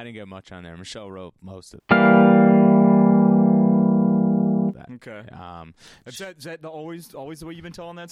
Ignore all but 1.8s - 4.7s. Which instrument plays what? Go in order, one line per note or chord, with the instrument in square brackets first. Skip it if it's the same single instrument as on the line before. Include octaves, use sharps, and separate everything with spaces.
[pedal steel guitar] E3 G3 A#3 F5 F6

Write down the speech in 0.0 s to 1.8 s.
didn't get much on there. Michelle wrote most of